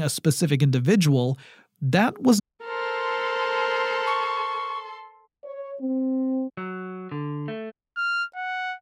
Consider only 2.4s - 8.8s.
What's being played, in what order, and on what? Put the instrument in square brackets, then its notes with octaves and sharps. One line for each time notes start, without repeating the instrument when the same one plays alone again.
[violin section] A4 C6 [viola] A#4 C5
[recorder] C#6
[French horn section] C#5
C4
[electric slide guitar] F#3
D3
A3
[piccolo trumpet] F6
F#5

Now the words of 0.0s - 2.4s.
a specific individual, that was